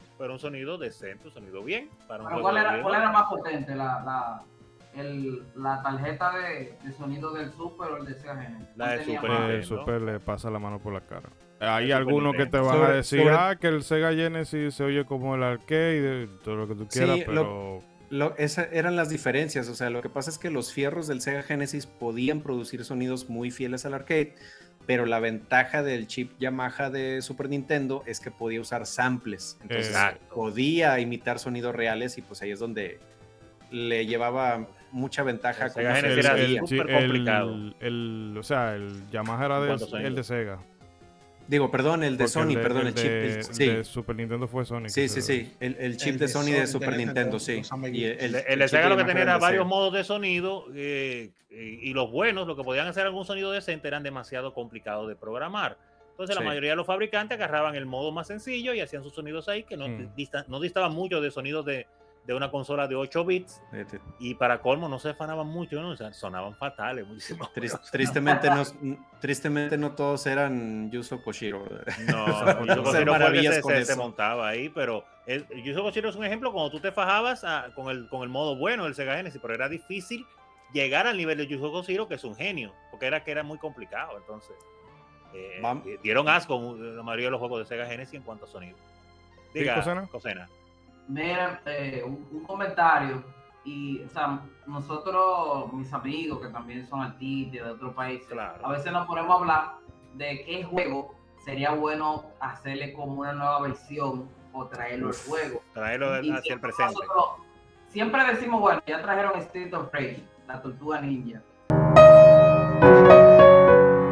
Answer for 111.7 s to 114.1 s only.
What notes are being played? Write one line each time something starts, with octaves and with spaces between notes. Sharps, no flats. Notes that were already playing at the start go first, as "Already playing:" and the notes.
Already playing: F1 D#2 D#3
D#5
F2 C#3 F#3 C#4 F#4 B4
C#5
D#5
C#5
B4